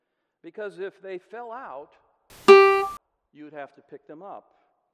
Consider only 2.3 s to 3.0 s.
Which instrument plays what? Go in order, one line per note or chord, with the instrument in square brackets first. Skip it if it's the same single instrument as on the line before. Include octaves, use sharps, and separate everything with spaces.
[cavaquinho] G4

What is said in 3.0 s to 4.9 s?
you would have to pick them up,